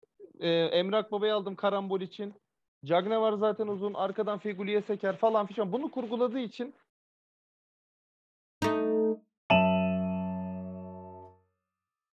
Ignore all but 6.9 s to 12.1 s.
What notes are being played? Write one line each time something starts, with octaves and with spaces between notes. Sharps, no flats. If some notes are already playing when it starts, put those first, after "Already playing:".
A3 D#4
F#2 E5 A5 D#7 E7 F#7